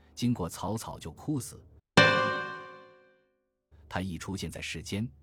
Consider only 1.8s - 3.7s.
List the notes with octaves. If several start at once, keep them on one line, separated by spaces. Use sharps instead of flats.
F#4 C5 D5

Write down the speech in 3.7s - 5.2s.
它一出现在世间，